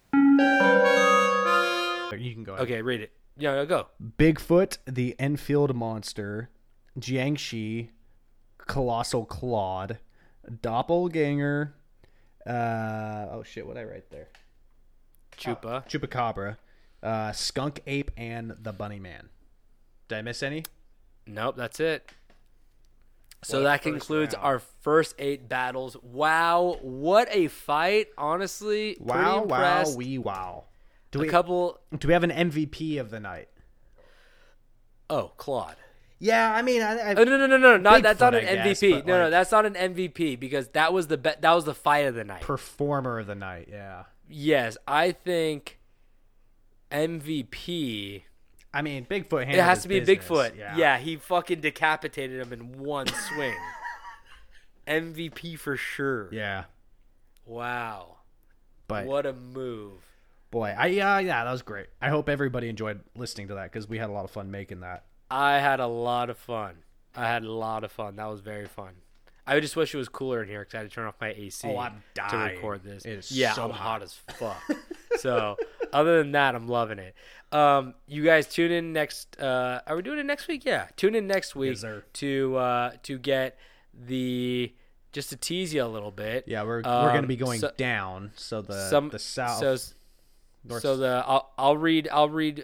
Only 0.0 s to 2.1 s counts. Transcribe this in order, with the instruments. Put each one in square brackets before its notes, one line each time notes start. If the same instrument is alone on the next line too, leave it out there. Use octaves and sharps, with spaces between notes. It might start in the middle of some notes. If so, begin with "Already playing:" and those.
[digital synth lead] C#4
[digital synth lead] C#5 [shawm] G5
[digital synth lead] G3 [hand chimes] B4 C5
[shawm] C#5
[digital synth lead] D#6
[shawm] F4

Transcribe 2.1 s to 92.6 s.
you can go ahead. Okay, read it. Yeah, go. Bigfoot, the Enfield monster, Jiangshi, Colossal Claude, Doppelganger, uh, oh shit, what I write there? Chupa. Chupacabra, uh, Skunk Ape, and the Bunny Man. Did I miss any? Nope, that's it. So What that concludes round. our first eight battles. Wow, what a fight! Honestly, Wow, wow, impressed. wee wow. Do a we couple. do we have an MVP of the night? Oh, Claude. Yeah, I mean, I, I Oh, no, no, no, no, not, that's Bigfoot, not an guess, MVP. no, no, that's not an MVP because that was the be- that was the fight of the night. performer of the night. Yeah, yes, I think MVP. I mean, Bigfoot. It has to be business, Bigfoot. Yeah. yeah, he fucking decapitated him in one swing. MVP for sure. yeah. Wow, But what a move. boy, I yeah, yeah, that was great. I hope everybody enjoyed listening to that because we had a lot of fun making that. I had a lot of fun. I had a lot of fun. That was very fun. I just wish it was cooler in here because I had to turn off my AC Oh, I'm to record this. It is yeah, so I'm hot. hot as fuck. so, other than that, I'm loving it. Um, you guys tune in next. Uh, are we doing it next week? Yeah, tune in next week Yes, to uh, to get the just to tease you a little bit. Yeah, we're we're Um, gonna be going so- down. So the some the south. So, north- so the I'll, I'll read I'll read